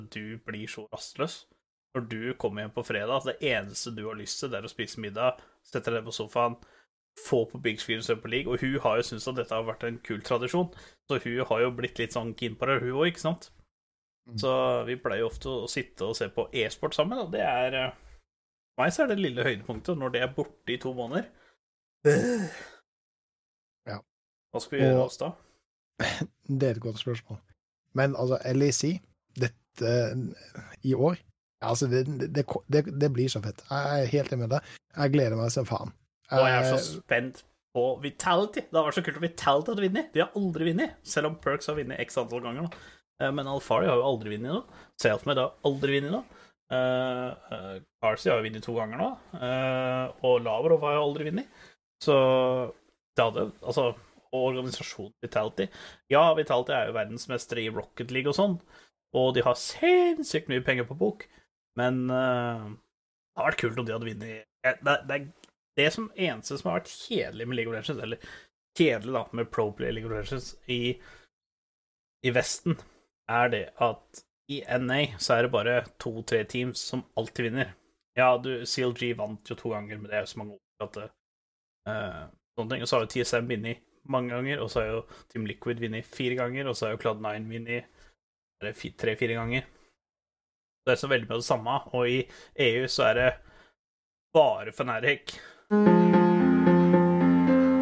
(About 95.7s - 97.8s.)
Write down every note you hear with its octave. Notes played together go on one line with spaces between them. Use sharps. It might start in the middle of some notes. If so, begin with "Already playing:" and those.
Already playing: G#3
F3
F3
F2
F3
F3
F2
C4